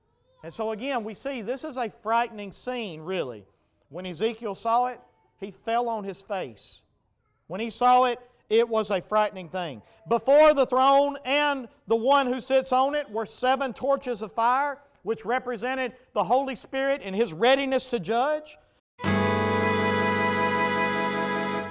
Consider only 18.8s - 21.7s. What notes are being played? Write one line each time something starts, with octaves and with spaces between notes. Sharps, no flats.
G1 G2 A3 E4 G#4 B4